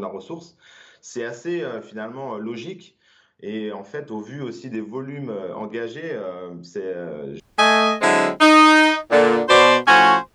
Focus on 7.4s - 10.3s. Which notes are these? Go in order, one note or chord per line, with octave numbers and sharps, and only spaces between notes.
A3 D#5 G#5
D3 F#3 G#3 C4 E4
D#4
A#2 D3
B2 C5 D5
A2 F3 C#4 F#4 C5 G#5